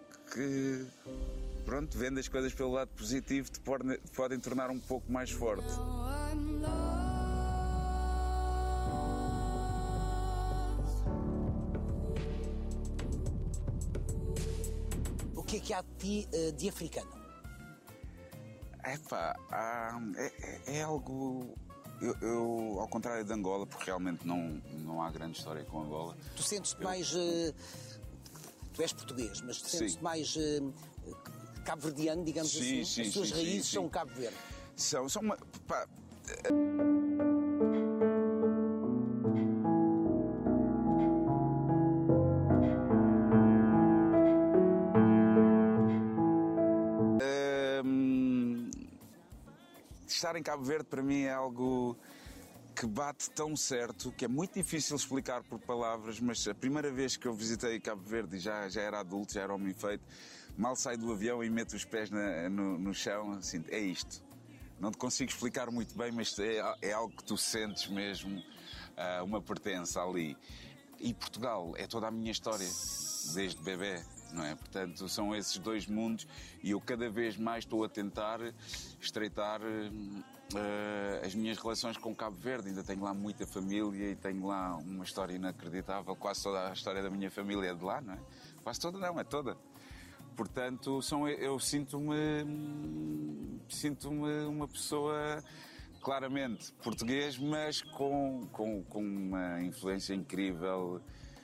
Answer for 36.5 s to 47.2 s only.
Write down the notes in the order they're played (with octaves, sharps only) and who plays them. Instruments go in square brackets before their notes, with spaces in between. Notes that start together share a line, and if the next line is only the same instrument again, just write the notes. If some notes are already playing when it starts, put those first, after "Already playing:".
Already playing: [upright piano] D4
D4
D4
A3
A3
A3
B2
A2
E3
B1
B1
E3
C#3
E3
F#1
B1
A2
A2
E3
E4
F#3
A2
A3
A2
E3
E4
A2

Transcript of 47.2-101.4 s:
hum, estar em Cabo Verde para mim é algo que bate tão certo que é muito difícil explicar por palavras, mas a primeira vez que eu visitei Cabo Verde já, já era adulto, já era homem feito, mal saio do avião e meto os pés na- no, no chão, assim, é isto. Não te consigo explicar muito bem, mas é, é algo que tu sentes mesmo, ah, uma pertença ali. E Portugal é toda a minha história, desde bebê, não é? Portanto, são esses dois mundos e eu cada vez mais estou a tentar estreitar eh, as minhas relações com Cabo Verde. Ainda tenho lá muita família e tenho lá uma história inacreditável. Quase toda a história da minha família é de lá, não é? Quase toda não, é toda. Portanto, são, eu sinto-me sinto-me uma pessoa claramente português, mas com, com, com uma influência incrível